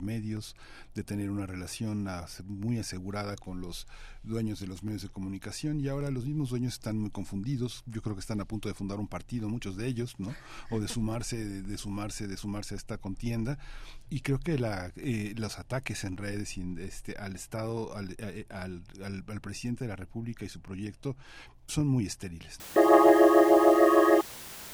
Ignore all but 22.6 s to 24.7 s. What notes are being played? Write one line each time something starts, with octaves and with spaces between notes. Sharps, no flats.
E4 F4 G#4 C#5 D#5